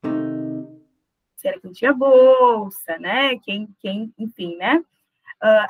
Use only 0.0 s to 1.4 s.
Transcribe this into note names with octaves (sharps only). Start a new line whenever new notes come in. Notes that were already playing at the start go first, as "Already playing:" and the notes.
C3 D#3 A3 D#4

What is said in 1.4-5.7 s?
era quem tinha bolsa, né? Quem, quem enfim, né? Uh,